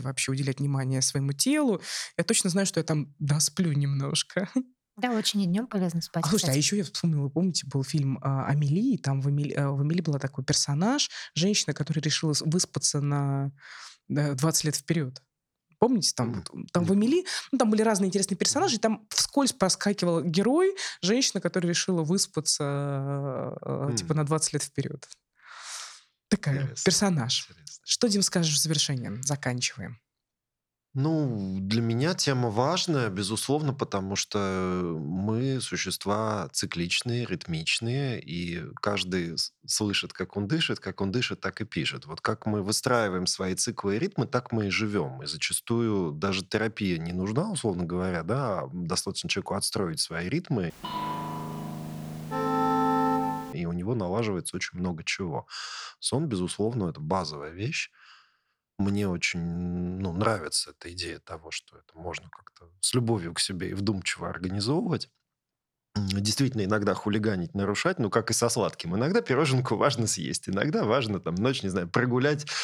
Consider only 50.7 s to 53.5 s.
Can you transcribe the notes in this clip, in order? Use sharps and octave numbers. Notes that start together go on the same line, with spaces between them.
D#2 G#2 B5
C4 A4